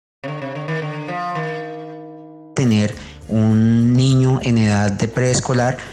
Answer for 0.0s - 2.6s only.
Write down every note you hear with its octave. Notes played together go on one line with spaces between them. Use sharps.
C3
D3
C3
D3
D#3
D3
F3
D#3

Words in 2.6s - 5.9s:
tener un niño en edad de preescolar